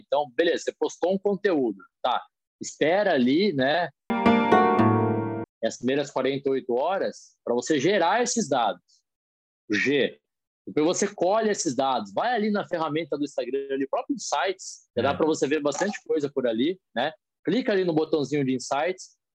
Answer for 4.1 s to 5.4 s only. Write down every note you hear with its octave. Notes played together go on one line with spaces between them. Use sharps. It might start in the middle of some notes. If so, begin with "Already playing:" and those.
Already playing: G3 A#3
A#3 D4
A3 F#4
A2 A#3